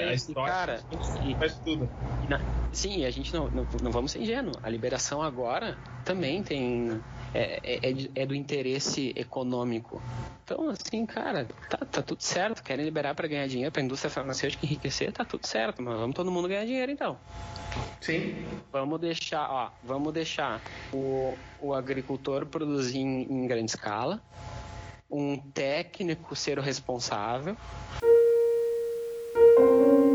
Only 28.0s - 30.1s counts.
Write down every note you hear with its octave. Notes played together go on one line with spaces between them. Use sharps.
A#4
A#4
C4 C5
C#4 C#5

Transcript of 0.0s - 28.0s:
É, a história cara, e- faz tudo. e na- sim, a gente não, não, não vamos ser ingênuos. A liberação agora também tem. É, é- é é do interesse econômico. Então, assim, cara, tá, tá tudo certo. Querem liberar para ganhar dinheiro, para a indústria farmacêutica enriquecer, tá tudo certo. Mas vamos todo mundo ganhar dinheiro então. Sim. Vamos deixar, ó, vamos deixar o, o agricultor produzir em, em grande escala, um técnico ser o responsável.